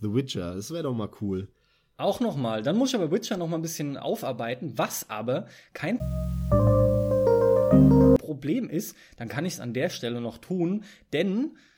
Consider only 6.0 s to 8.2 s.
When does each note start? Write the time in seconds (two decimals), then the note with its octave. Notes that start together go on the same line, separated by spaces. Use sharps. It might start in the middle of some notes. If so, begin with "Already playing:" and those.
Already playing: C2 C3 F3 D#5
6.51 A#1 A2 G3 D4 D5
6.59 C5
6.67 D5
7.11 C5
7.27 A#4
7.41 C5
7.56 D5
7.71 D2 D3 G3 C4 D#5
7.81 C5
7.91 A#4
8.01 C5